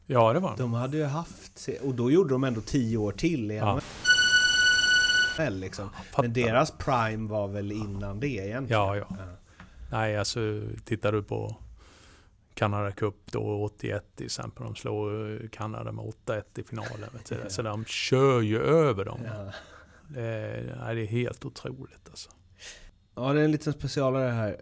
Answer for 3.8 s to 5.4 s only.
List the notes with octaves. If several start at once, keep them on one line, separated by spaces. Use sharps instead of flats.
F#6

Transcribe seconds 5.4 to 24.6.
Ja. Liksom. Men deras prime var väl innan det egentligen. Ja, ja. ja. Nej, alltså tittar du på Canada Cup då 81 till exempel. De slår Kanada med 8-1 i finalen. ja. Så de kör ju över dem. Ja. Det, är, det är helt otroligt alltså. Ja, det är en liten specialare här.